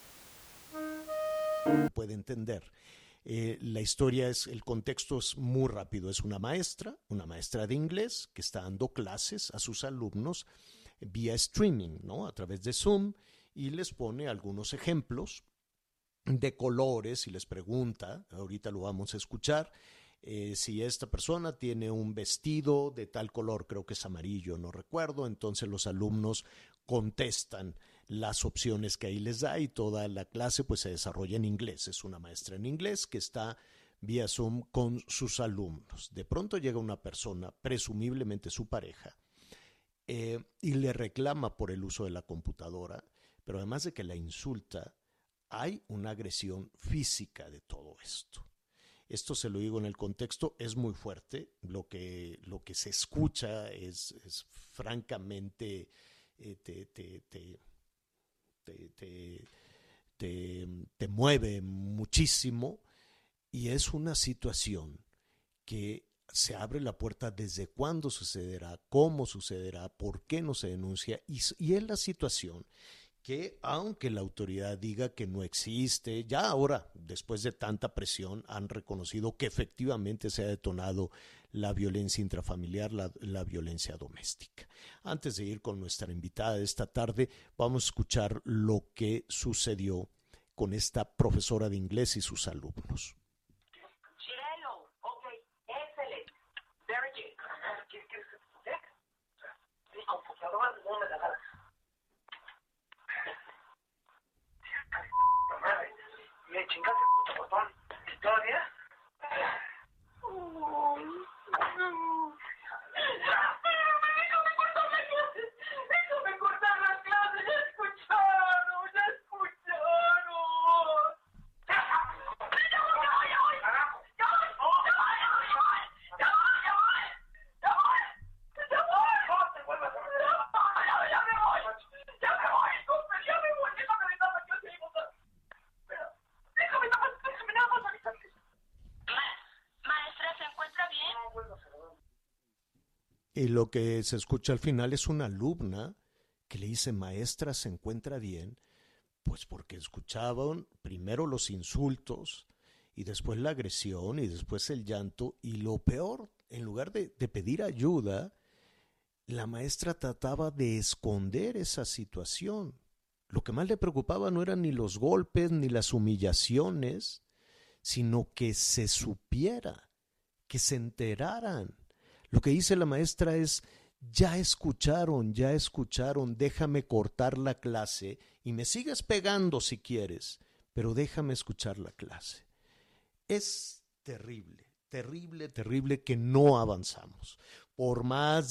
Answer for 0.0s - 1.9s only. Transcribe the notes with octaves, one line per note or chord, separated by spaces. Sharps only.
D#4
D#5
D3 A#3 D#4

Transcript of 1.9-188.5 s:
pueda entender. La historia es, el contexto es muy rápido, es una maestra, una maestra de inglés que está dando clases a sus alumnos vía streaming, ¿no? A través de Zoom y les pone algunos ejemplos de colores y les pregunta, ahorita lo vamos a escuchar, eh, si esta persona tiene un vestido de tal color, creo que es amarillo, no recuerdo, entonces los alumnos contestan las opciones que ahí les da y toda la clase pues se desarrolla en inglés. Es una maestra en inglés que está vía Zoom con sus alumnos. De pronto llega una persona, presumiblemente su pareja, eh, y le reclama por el uso de la computadora, pero además de que la insulta, hay una agresión física de todo esto. Esto se lo digo en el contexto, es muy fuerte, lo que, lo que se escucha es, es francamente, eh, te, te, te, te, mueve muchísimo y es una situación que se abre la puerta desde cuándo sucederá, cómo sucederá, por qué no se denuncia y, y es la situación que aunque la autoridad diga que no existe, ya ahora, después de tanta presión, han reconocido que efectivamente se ha detonado la violencia intrafamiliar, la, la, violencia doméstica. Antes de ir con nuestra invitada de esta tarde, vamos a escuchar lo que sucedió con esta profesora de inglés y sus alumnos. Me chingaste el puto botón. ¿Y todavía? Déjame cortar Y lo que se escucha al final es una alumna que le dice, maestra, ¿se encuentra bien? Pues porque escuchaban primero los insultos y después la agresión y después el llanto y lo peor, en lugar de, de pedir ayuda, la maestra trataba de esconder esa situación. Lo que más le preocupaba no eran ni los golpes ni las humillaciones, sino que se supiera, que se enteraran. Lo que dice la maestra es, ya escucharon, ya escucharon, déjame cortar la clase y me sigues pegando si quieres, pero déjame escuchar la clase. Es terrible, terrible, terrible que no avanzamos. Por más